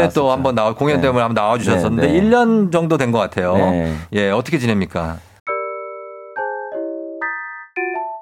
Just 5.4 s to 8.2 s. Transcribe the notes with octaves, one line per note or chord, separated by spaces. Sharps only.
G4 A#4 D5 B5 E6 C#7
G#4 C5 G#5 A5 G6
E4 G4 C#5 D#5
A#5 D#6 G6 A6 B6
F4 F#4 F#5 A6 D7 D#7
E5 A5